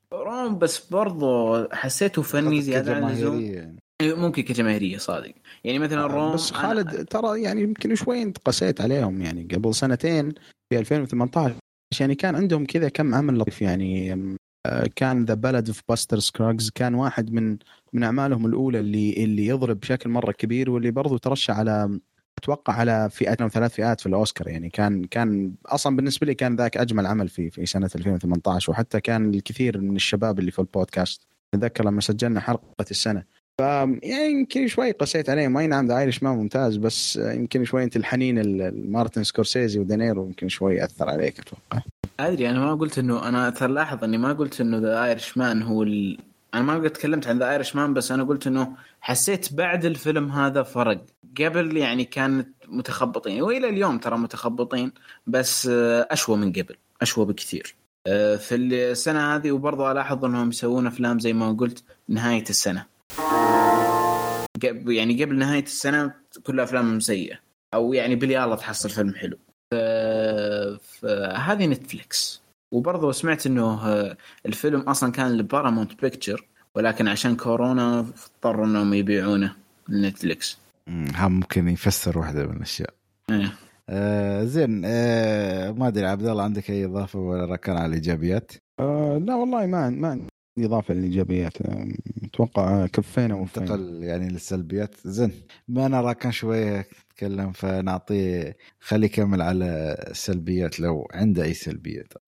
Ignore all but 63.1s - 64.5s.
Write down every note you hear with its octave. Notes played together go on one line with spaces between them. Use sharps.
D#3
A#2
A2
F3
A#2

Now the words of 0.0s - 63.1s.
Roma بس برضو حسيته فني زيادة عن اللزوم. يعني. ممكن كجماهيرية صادق. يعني مثلا Roma بس أنا- خالد ترى يعني يمكن شوي انت قسيت عليهم يعني قبل سنتين في 2018 يعني كان عندهم كذا كم عمل لطيف يعني آه، كان The Ballad of Buster Scruggs كان واحد من من أعمالهم الأولى اللي اللي يضرب بشكل مرة كبير واللي برضو ترشح على أتوقع على فئتين أو ثلاث فئات في الأوسكار. يعني كان كان أصلا بالنسبة لي كان ذاك أجمل عمل في في سنة 2018 وحتى كان الكثير من الشباب اللي في البودكاست. اتذكر لما سجلنا حلقة السنة. ف يعني يمكن شوي قسيت عليهم اي نعم The Irishman ممتاز بس يمكن شوي أنت الحنين ال- ال- مارتن سكورسيزي ودينيرو يمكن شوي أثر عليك أتوقع. أدري أنا ما قلت إنه أنا ترى لاحظ إني ما قلت إنه The Irishman هو ال... أنا ما قد تكلمت عن The Irishman بس أنا قلت إنه حسيت بعد الفيلم هذا فرق. قبل يعني كانت متخبطين وإلى اليوم ترى متخبطين بس آه، أشوى من قبل أشوى بكثير. آه، في السنة هذه وبرضه ألاحظ إنهم يسوون أفلام زي ما قلت نهاية السنة.